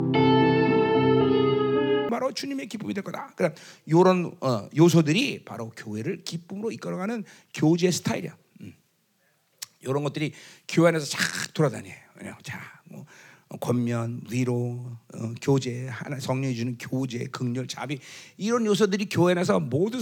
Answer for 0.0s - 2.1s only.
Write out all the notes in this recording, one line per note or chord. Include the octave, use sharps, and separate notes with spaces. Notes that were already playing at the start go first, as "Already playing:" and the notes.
Already playing: C3 E3
C3 A4
E3
G3
C3
C3 G#4
C3
D4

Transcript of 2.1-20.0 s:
바로 주님의 기쁨이 될 거다. 그럼 이런 어, 요소들이 바로 교회를 기쁨으로 이끌어가는 교제 스타일이야. 음. 이런 것들이 교회 안에서 쫙 돌아다녀요. 자, 뭐 권면, 위로, 어, 교제, 하나 성령이 주는 교제, 극렬, 자비 이런 요소들이 교회 안에서 모든